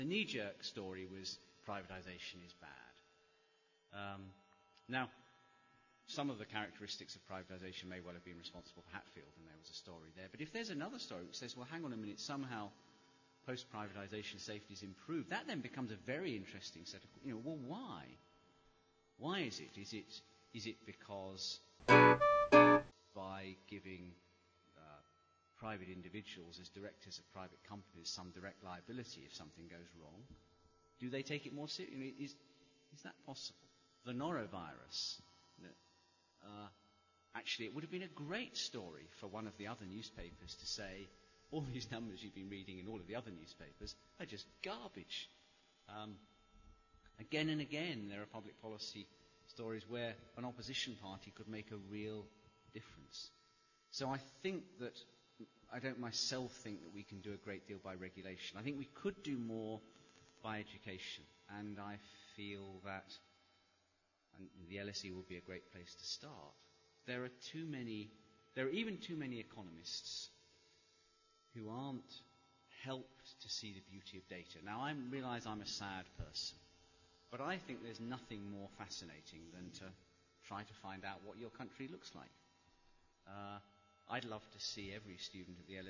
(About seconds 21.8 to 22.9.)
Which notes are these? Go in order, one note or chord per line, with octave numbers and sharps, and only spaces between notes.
B2 F#3 D4 G#4 B4
D5
B2 F#3 D4 G#4 D5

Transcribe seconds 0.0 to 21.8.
knee-jerk story was privatisation is bad. Um, now, some of the characteristics of privatisation may well have been responsible for Hatfield, and there was a story there. But if there's another story which says, well, hang on a minute, somehow post-privatisation safety is improved, that then becomes a very interesting set of, you know, well, why? Why is it? Is it, is it because